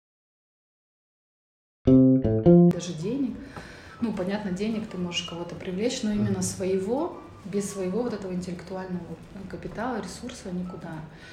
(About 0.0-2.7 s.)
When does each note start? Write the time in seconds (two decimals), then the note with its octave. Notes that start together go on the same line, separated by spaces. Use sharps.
1.87 C3
2.24 A2
2.46 F3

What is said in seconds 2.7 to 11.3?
даже денег. Ну, понятно, денег ты можешь кого-то привлечь, но именно своего, без своего вот этого интеллектуального капитала, ресурса никуда.